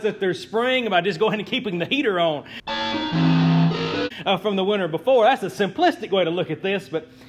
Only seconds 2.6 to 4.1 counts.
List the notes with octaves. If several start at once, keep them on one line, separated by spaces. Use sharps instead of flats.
C#5 A5
D#4
E3 C4
G#4 A#4
D4 B4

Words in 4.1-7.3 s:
uh, from the winter before. That's a simplistic way to look at this, but